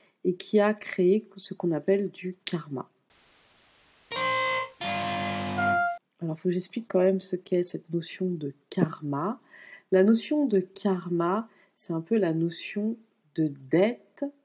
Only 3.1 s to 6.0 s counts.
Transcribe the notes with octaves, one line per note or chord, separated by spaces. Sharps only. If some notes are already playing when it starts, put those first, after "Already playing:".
A#4 C5
G2 F4
F5